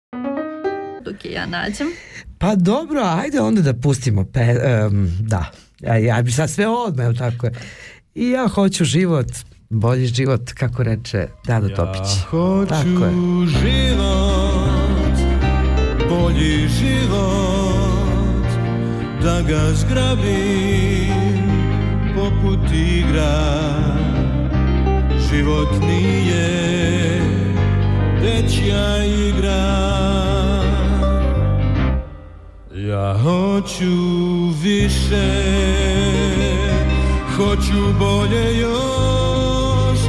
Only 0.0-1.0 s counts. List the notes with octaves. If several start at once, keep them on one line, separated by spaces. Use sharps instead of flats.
B3
C#4
D#4
G4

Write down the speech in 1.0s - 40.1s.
dok je ja nađem. Pa dobro, ajde onda da pustimo. Pe, em, da. Ja, ja bi sad sve odmah, tako je. I ja hoću život, bolji život, kako reče Dado Topić. hoću Tako je. život, bolji život, da ga zgrabim poput igra. Život nije dečja igra. Ja hoću više, hoću bolje još,